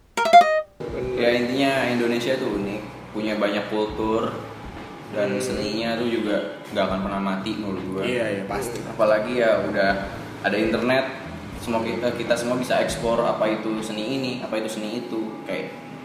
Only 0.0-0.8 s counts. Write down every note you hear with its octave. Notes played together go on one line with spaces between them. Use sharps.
A#4
E5
F5
D#5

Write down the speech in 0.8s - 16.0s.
bener. Ya intinya Indonesia tuh unik, punya banyak kultur dan seninya tuh juga nggak akan pernah mati menurut gua. Iya iya pasti. apalagi ya udah ada internet semua kita kita semua bisa ekspor apa itu seni ini apa itu seni itu kayak